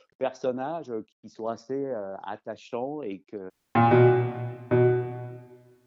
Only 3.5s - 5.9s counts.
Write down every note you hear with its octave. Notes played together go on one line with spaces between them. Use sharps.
A#2
B2
B2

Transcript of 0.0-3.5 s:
Personnages qui sont assez attachants et